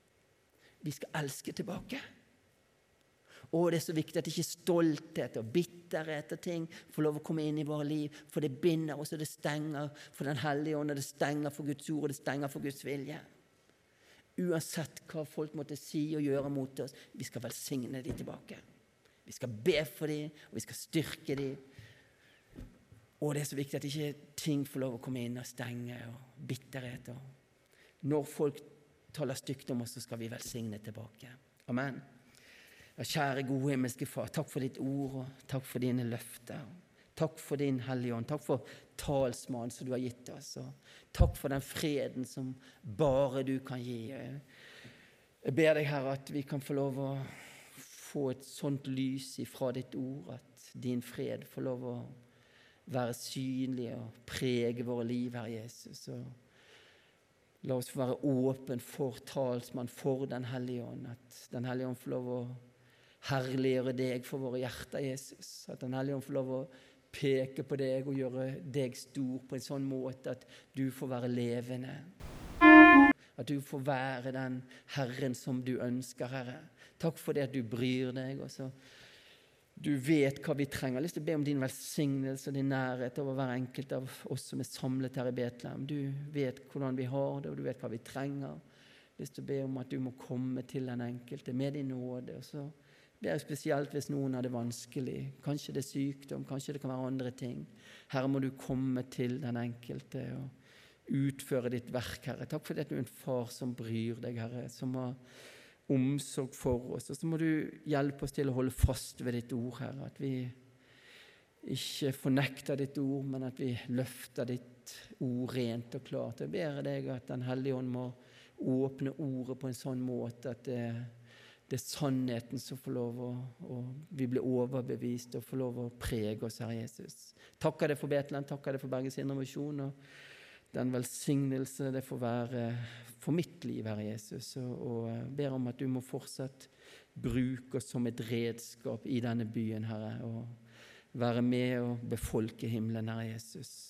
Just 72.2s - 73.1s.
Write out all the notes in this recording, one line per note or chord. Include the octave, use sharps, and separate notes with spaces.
D#4 F4
C#4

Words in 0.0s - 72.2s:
Vi skal elske tilbake. Og det er så viktig at ikke stolthet og bitterhet og ting får lov å komme inn i våre liv, for det binder oss, og det stenger for Den hellige ånd, og det stenger for Guds ord, og det stenger for Guds vilje. Uansett hva folk måtte si og gjøre mot oss, vi skal velsigne dem tilbake. Vi skal be for dem, og vi skal styrke dem. Og det er så viktig at ikke ting får lov å komme inn og stenge, og bitterhet. Og når folk taler stygt om oss, så skal vi velsigne tilbake. Amen. Ja, kjære, gode himmelske Far, takk for ditt ord, og takk for dine løfter. Takk for din Hellige Ånd. Takk for talsmannen som du har gitt oss. Og takk for den freden som bare du kan gi. Jeg ber deg, Herre, at vi kan få lov å få et sånt lys ifra ditt ord, at din fred får lov å være synlige og prege våre liv, Herre Jesus. Og la oss få være åpen for talsmann, for Den hellige ånd. At Den hellige ånd får lov å herliggjøre deg for våre hjerter, Jesus. At Den hellige ånd får lov å peke på deg og gjøre deg stor på en sånn måte at du får være levende.